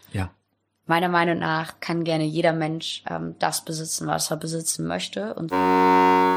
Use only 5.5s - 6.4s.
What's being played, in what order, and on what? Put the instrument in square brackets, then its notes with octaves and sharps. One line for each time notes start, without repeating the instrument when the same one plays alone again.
[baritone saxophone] F#2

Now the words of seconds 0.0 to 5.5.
Ja, Meiner Meinung nach kann gerne jeder Mensch ähm, das besitzen, was er besitzen möchte und